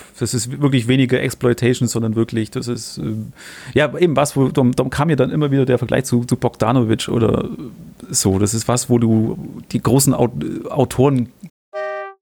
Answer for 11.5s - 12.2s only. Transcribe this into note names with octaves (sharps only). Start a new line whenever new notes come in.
G4 D#5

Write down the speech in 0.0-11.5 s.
Das ist wirklich weniger Exploitation, sondern wirklich, das ist, äh, ja, eben was, wo, darum, kam mir dann immer wieder der Vergleich zu, zu Bogdanovich oder so. Das ist was, wo du die großen Autoren